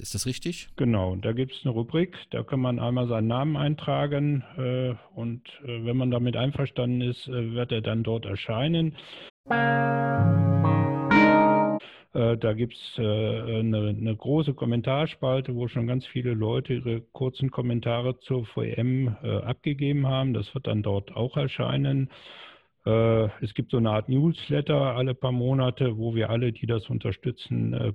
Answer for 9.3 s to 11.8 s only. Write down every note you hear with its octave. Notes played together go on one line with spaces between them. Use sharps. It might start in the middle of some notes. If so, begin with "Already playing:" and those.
C#3 A#3
G#2 E3 F3
D#3
G#3 D4 D#4 A#4 C6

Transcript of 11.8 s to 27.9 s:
Äh, da gibt's äh, eine, eine große Kommentarspalte, wo schon ganz viele Leute ihre kurzen Kommentare zur VM äh, abgegeben haben. Das wird dann dort auch erscheinen. Es gibt so eine Art Newsletter alle paar Monate, wo wir alle, die das unterstützen,